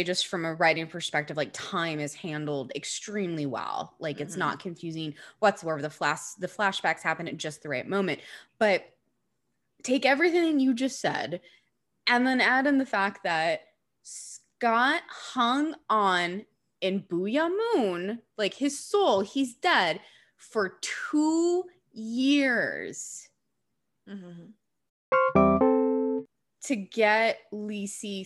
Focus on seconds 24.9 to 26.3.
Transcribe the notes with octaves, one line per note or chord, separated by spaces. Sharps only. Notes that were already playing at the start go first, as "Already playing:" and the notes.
C5 C6 C#6 F6
E2 G3 C4 E5 D6
C4 A4